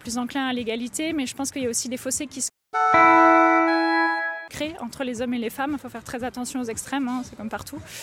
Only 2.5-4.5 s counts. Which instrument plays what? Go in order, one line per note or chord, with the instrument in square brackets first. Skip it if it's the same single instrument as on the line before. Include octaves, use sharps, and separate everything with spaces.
[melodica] A4 F#5
[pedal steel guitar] E4
[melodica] G#5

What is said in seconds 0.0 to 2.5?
plus enclin à l'égalité, mais je pense qu'il y a aussi des fossés qui se